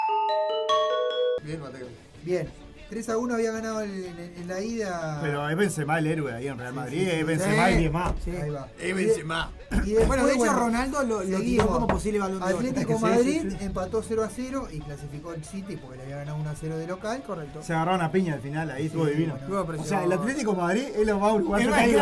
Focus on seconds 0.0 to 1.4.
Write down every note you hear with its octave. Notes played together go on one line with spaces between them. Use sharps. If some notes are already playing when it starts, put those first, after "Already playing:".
Already playing: A5
G#4
D#5
A4
D#5 C#6
B4
B4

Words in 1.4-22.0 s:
Bien, Mateo. Bien, 3 a 1 había ganado el- en, en la ida. pero es Benzema el héroe ahí en Real Madrid sí, sí. es Benzema Sí. y. Ahí va. Eh, Y de- Benzema. Y después, Bueno, de hecho, Ronaldo lo- lo tiró como posible balón de oro. Atlético Es Madrid sí, sí. empató 0 a 0 y clasificó al City porque le había ganado 1 a 0 de local. Correcto. se agarraron a piña al final ahí estuvo divino bueno. O sea el Atlético Madrid es lo más uruguayo Es que hay en.